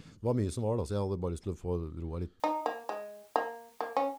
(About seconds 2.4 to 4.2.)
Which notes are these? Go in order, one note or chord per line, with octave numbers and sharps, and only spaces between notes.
D#4
A#3
G#3
A#3
A#3
C#4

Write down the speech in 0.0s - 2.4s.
var mye som var da, så jeg hadde bare lyst til å få roa litt